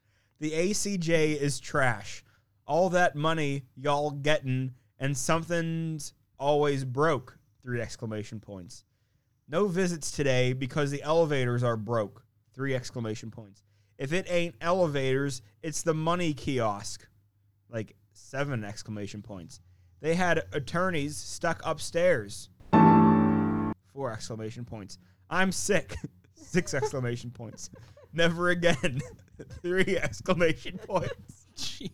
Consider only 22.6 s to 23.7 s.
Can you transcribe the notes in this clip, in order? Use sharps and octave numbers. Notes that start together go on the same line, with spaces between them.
A1 G2 E3 A3 A5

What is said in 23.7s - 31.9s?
Four exclamation points. I'm sick. Six exclamation points. Never again. Three exclamation points. Gee.